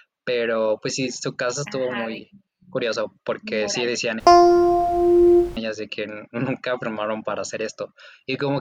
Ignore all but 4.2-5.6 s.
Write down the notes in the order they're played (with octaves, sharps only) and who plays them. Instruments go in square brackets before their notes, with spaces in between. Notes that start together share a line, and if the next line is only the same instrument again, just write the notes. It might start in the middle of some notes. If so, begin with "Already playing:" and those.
[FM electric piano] F4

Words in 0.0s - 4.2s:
Pero pues sí, su caso estuvo muy curioso porque sí decían